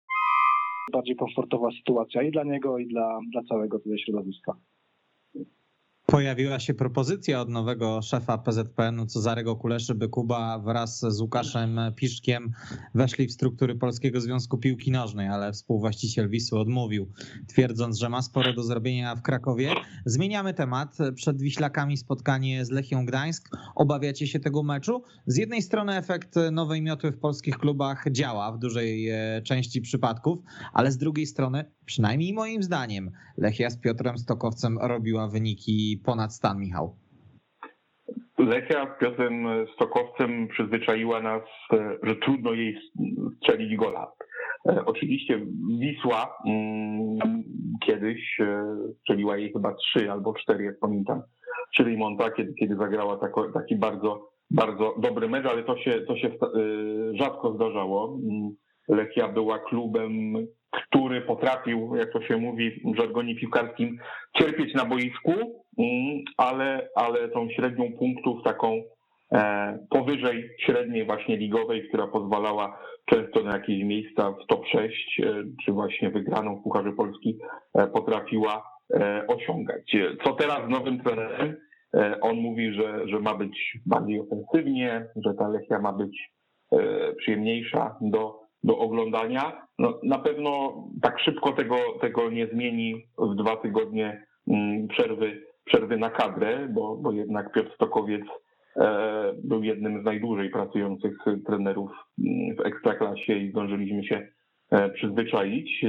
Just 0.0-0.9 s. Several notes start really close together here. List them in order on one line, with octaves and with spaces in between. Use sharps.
C6 D#6 B5 D6